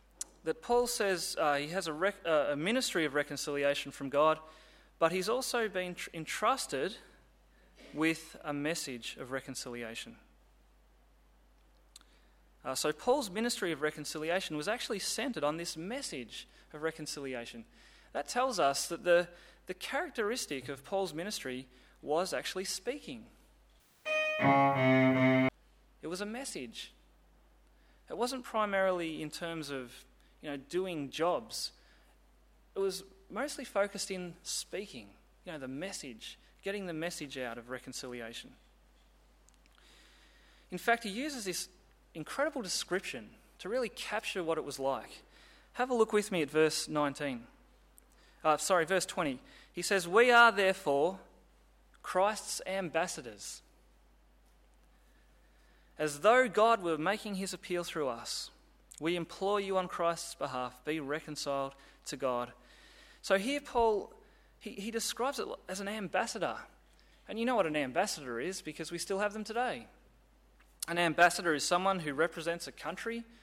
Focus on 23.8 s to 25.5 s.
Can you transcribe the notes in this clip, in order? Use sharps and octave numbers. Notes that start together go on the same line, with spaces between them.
D#5
C#3
C3
C3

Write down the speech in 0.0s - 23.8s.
that Paul says uh, he has a, rec- uh, a, ministry of reconciliation from God, but he's also been tr- entrusted with a message of reconciliation. Uh, so, Paul's ministry of reconciliation was actually centered on this message of reconciliation. That tells us that the, the characteristic of Paul's ministry was actually speaking,